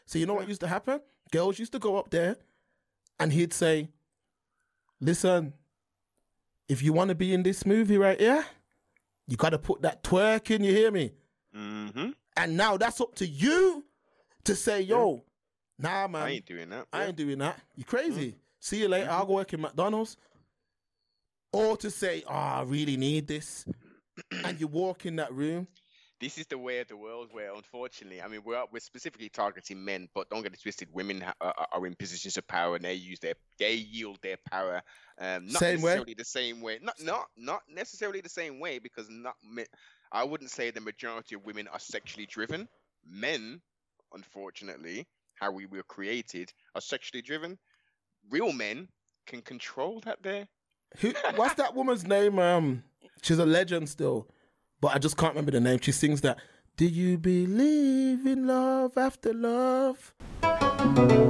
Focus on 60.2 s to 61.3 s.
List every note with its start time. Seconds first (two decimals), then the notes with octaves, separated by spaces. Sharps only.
60.43 E4
60.61 C#4
60.79 C#4
60.84 C#3
60.96 B2 B3
61.09 A3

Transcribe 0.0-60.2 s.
So you know what used to happen? Girls used to go up there and he'd say, Listen, if you want to be in this movie right here, you gotta put that twerk in, you hear me? Mm-hmm. And now that's up to you to say, yo, nah man, I ain't doing that. I ain't doing that. You crazy. Mm-hmm. See you later. I'll mm-hmm. go work in McDonald's. Or to say, oh, I really need this. And you walk in that room. this is the way of the world where, unfortunately, I mean, we're we're specifically targeting men, but don't get it twisted. Women are, are in positions of power, and they use their they yield their power. Um, not Same way? necessarily the same way. Not not not necessarily the same way because not. I wouldn't say the majority of women are sexually driven. Men, unfortunately, how we were created, are sexually driven. Real men can control that. There, Who, what's that woman's name? Um, she's a legend still, but I just can't remember the name. She sings that. Do you believe in love after love?